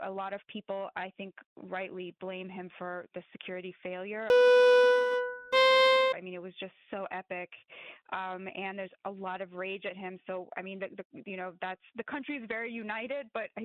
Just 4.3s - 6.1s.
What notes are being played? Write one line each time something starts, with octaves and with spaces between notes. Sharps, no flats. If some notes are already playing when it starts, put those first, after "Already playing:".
Already playing: B4
C5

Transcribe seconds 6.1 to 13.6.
I mean, it was just so epic, um, and there's a lot of rage at him. So, I mean, the, the, you know, that's the country is very united, but I